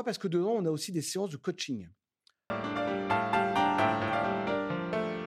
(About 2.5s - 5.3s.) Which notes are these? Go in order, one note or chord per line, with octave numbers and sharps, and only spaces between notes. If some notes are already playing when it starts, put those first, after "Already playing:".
Already playing: A2 G3 A#3 D5 F5
D4
D5 F5
G3
A2 F5 A5
G3 F5 A5
D4 G5 A#5
A2 E5 G5
A2
G5
D5 F5
G3
D4 A#4 D5
F3
A3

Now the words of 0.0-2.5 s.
Parce que dedans, on a aussi des séances de coaching.